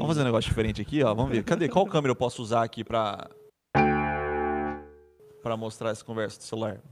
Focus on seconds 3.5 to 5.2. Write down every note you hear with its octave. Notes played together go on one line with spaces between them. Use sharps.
D2 G5 D7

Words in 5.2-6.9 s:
pra mostrar essa conversa do celular?